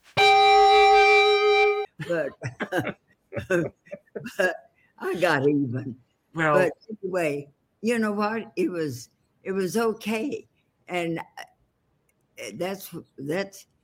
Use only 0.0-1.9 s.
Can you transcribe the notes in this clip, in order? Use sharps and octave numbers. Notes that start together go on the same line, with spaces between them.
G#4 G5